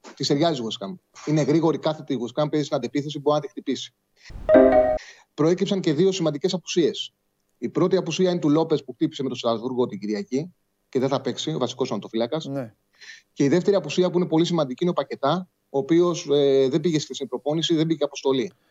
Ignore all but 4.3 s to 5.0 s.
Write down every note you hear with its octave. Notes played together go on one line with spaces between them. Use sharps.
D#5
C4 D#4 G4 C5 E5
D#5 F#5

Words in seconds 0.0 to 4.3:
τη ταιριάζει West Ham. Είναι γρήγορη κάθετη η West Ham, παίζει στην αντεπίθεση, μπορεί να τη χτυπήσει.